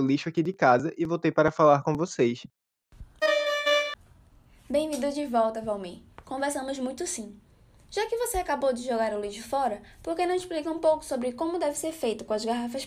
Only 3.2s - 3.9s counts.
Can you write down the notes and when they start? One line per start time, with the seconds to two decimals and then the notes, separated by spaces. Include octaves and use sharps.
3.22 D#5
3.27 D5
3.46 D5
3.66 D5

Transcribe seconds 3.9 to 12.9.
Bem-vindo de volta, Valmir. Conversamos muito sim. Já que você acabou de jogar o lixo fora, por que não explica um pouco sobre como deve ser feito com as garrafas